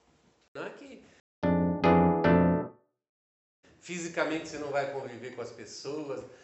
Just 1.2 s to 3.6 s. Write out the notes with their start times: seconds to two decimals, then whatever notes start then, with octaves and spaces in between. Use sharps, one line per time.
1.43 F2 G#2 G#3 D4
1.83 F2 E3 B3 D4 G#4
2.24 F2 B2 A3 D4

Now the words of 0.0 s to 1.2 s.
Não é que